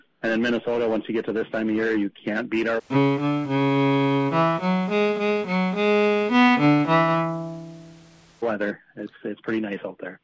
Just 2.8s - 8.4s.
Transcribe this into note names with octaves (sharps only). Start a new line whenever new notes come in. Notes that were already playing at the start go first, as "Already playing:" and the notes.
C#3
D3
C#3
E3
F#3
G#3
G#3
F#3
G#3
B3
D3
E3